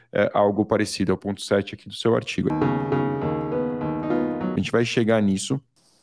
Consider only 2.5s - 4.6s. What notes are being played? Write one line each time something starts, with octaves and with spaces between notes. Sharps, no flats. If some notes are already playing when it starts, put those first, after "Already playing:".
Already playing: D#2 B3
C#3
C#3
D#2
B3
D#2
D#4
B3 F4
F#3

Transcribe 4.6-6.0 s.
A gente vai chegar nisso.